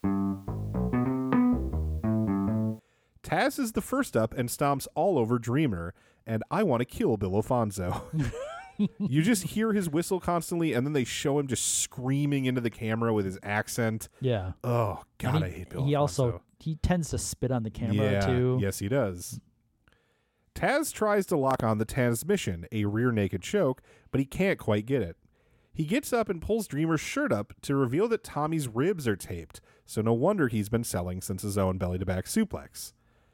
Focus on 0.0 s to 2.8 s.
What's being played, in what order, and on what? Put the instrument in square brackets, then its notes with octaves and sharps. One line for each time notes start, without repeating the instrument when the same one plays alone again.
[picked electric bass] G2
G#1
B1
B2
C3
B3
C2
D#2
A2
G2
A2